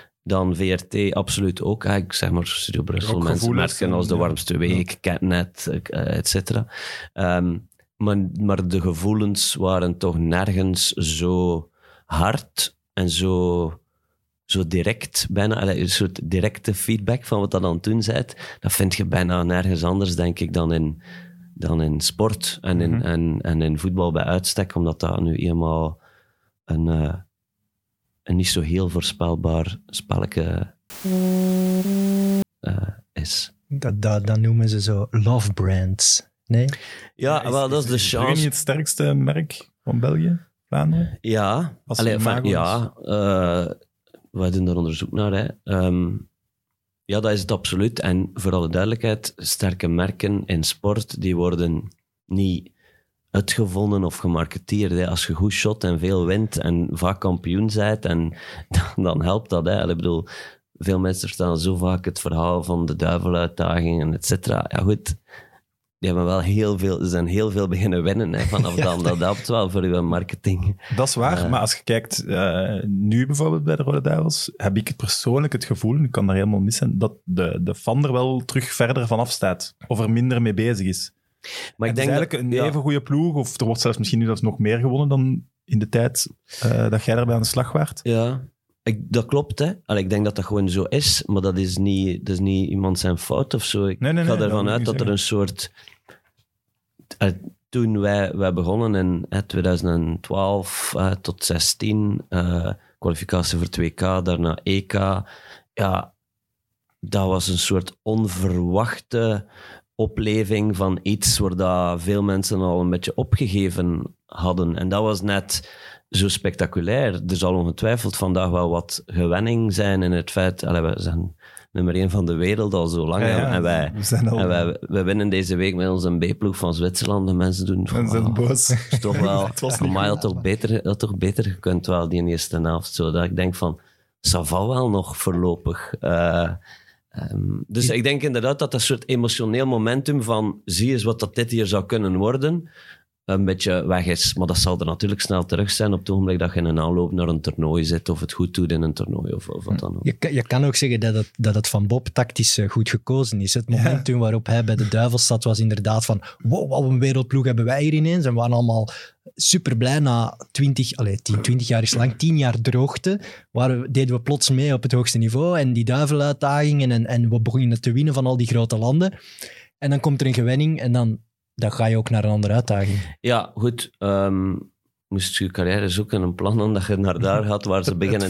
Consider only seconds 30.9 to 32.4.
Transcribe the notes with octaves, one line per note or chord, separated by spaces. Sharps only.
F#3
G3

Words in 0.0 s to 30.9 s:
dan VRT absoluut ook. Ik zeg maar Studio Brussel, mensen merken als de warmste week, ja. Catnet, uh, et cetera. Um, maar, maar de gevoelens waren toch nergens zo hard en zo zo direct, bijna een soort directe feedback van wat dat aan het doen bent, dat vind je bijna nergens anders, denk ik, dan in, dan in sport en in, mm -hmm. en, en in voetbal bij uitstek, omdat dat nu eenmaal een, uh, een niet zo heel voorspelbaar spelletje